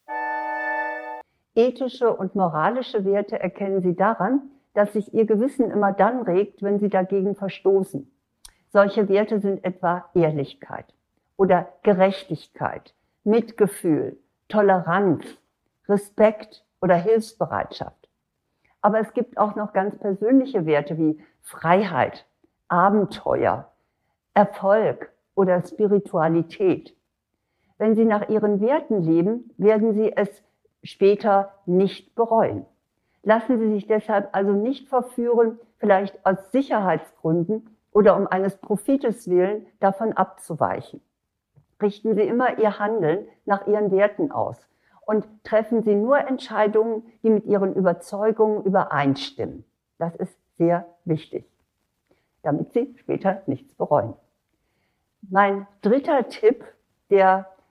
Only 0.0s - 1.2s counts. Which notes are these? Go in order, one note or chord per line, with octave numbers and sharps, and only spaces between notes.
D#4 B4 D5 F#5 A5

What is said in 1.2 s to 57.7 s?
Ethische und moralische Werte erkennen Sie daran, dass sich ihr Gewissen immer dann regt, wenn sie dagegen verstoßen. Solche Werte sind etwa Ehrlichkeit oder Gerechtigkeit, Mitgefühl, Toleranz, Respekt oder Hilfsbereitschaft. Aber es gibt auch noch ganz persönliche Werte wie Freiheit, Abenteuer, Erfolg oder Spiritualität. Wenn Sie nach Ihren Werten leben, werden Sie es später nicht bereuen. Lassen Sie sich deshalb also nicht verführen, vielleicht aus Sicherheitsgründen oder um eines Profites willen davon abzuweichen. Richten Sie immer Ihr Handeln nach Ihren Werten aus und treffen Sie nur Entscheidungen, die mit Ihren Überzeugungen übereinstimmen. Das ist sehr wichtig, damit Sie später nichts bereuen. Mein dritter Tipp, der